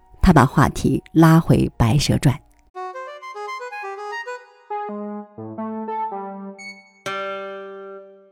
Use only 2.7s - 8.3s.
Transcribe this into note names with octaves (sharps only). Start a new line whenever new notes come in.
F#4
C5
D5
C6
G#4
C6
B4
G#5
G4
G#4
A#5
B4
G#4
G#3
A2
A3
A4
G3
C#7
G3